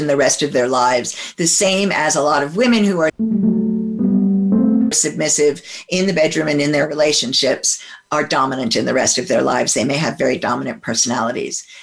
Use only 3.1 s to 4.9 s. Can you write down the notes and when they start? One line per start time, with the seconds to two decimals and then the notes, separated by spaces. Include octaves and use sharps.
3.19 A3
3.31 G3
3.43 F#3 A3
3.99 G3 B3
4.52 A3 C4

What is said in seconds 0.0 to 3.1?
in the rest of their lives, the same as a lot of women who are